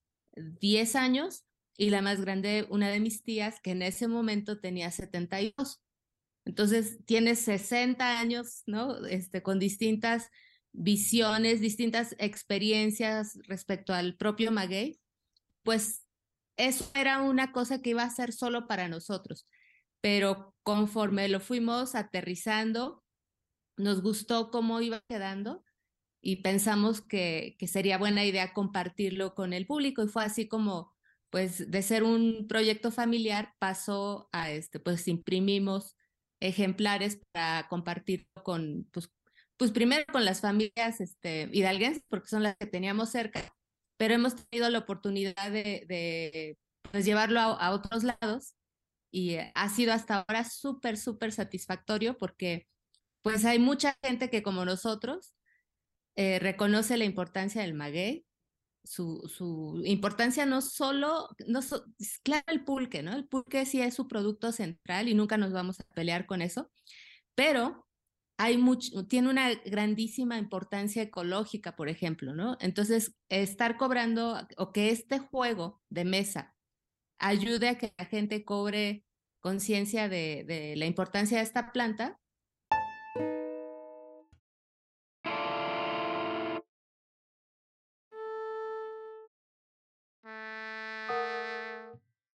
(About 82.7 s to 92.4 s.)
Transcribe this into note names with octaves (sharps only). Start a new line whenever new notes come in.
A5
D#4 B4
E4 F4 A4 D5
A4
A3
A#4 F#5 D#6